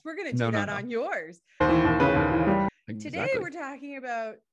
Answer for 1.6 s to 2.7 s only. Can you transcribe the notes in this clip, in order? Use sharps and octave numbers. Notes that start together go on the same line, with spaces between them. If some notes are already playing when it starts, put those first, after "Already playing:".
Already playing: D#2 C5
E3
D#2
C#3 B4
D#2
E3
G3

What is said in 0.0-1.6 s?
We're going to do No, no, that no. on yours.